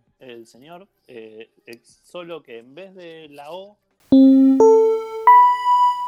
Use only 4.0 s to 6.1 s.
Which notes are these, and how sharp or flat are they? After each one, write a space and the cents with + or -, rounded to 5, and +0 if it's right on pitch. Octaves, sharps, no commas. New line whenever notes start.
C4 +35
A4 +20
B5 -5